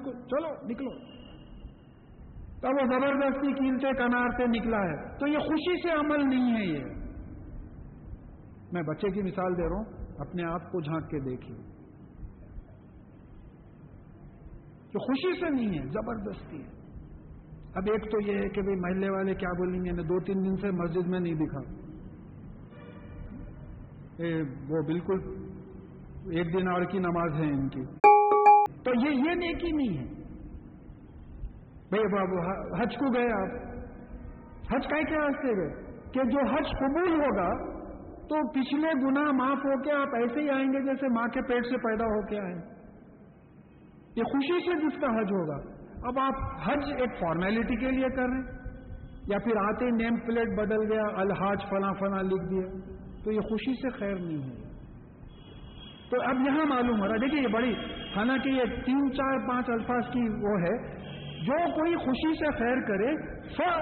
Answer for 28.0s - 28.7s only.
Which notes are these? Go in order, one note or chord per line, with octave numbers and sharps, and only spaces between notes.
G#4 G#5
G#4
G#5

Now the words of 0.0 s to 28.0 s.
کو، چلو، نکلو۔ تب وہ زبردستی قیمتیں کنار سے نکلا ہے۔ تو یہ خوشی سے عمل نہیں ہے یہ۔ میں بچے کی مثال دے رہا ہوں، اپنے آپ کو جھانک کے دیکھیے۔ جو خوشی سے نہیں ہے، زبردستی ہے۔ اب ایک تو یہ ہے کہ بھائی محلے والے کیا بولیں گے دو تین دن سے مسجد میں نہیں دکھا۔ اے، وہ بالکل ایک دن اور کی نماز ہے ان کی۔